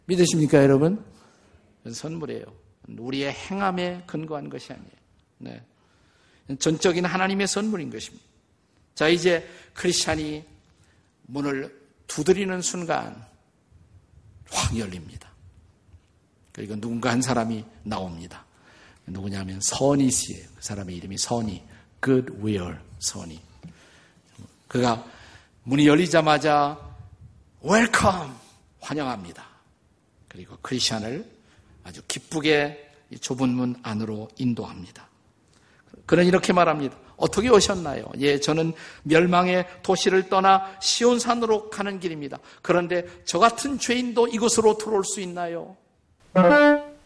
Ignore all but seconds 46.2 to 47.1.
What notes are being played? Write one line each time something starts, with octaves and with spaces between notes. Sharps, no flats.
F#3
F3
D4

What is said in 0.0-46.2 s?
믿으십니까, 여러분? 선물이에요. 우리의 행함에 근거한 것이 아니에요. 네. 전적인 하나님의 선물인 것입니다. 자, 이제 크리스찬이 문을 두드리는 순간 확 열립니다. 그리고 누군가 한 사람이 나옵니다. 누구냐면 선이 씨예요. 그 사람의 이름이 선이, Goodwill 선이. 그가 문이 열리자마자 Welcome 환영합니다. 그리고 크리스천을 아주 기쁘게 좁은 문 안으로 인도합니다. 그는 이렇게 말합니다. 어떻게 오셨나요? 예, 저는 멸망의 도시를 떠나 시온산으로 가는 길입니다. 그런데 저 같은 죄인도 이곳으로 들어올 수 있나요?